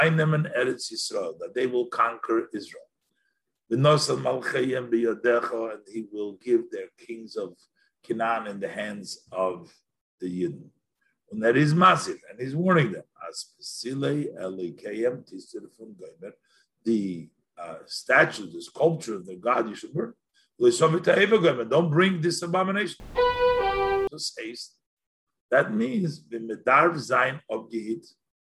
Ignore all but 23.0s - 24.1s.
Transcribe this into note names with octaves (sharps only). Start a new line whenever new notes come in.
B4
G4